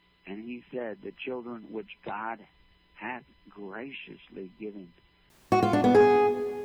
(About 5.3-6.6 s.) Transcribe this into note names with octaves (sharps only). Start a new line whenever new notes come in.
F#4
F4
D4
B3
G#4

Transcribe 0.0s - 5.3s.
And he said, The children which God hath graciously given